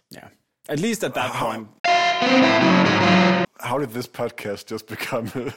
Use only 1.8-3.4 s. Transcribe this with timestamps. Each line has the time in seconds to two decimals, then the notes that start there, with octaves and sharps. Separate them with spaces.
1.85 F#4 F5
2.22 B3 C4
2.43 A2 E4
2.61 C#3 F#3
2.85 G#2 G#3
3.01 F#3 F4